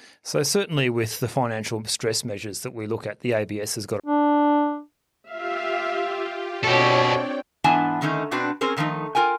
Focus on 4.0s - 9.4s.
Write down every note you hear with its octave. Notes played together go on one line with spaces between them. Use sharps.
D4
F4 G4 E5 F5
B2 C4 D4 G4 A4 C#5 D5 G5
G#2 E3 B3 D4 G#5 A5
D3 D#3 A3 C#4 D#4
B2 C4 D4 F#4 B4 D5
C4 C#4 G#4 A#4 C5
D3 D#3 F3 A3 D#4
F4 A#4 G5 G#5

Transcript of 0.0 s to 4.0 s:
So certainly, with the financial stress measures that we look at, the ABS has got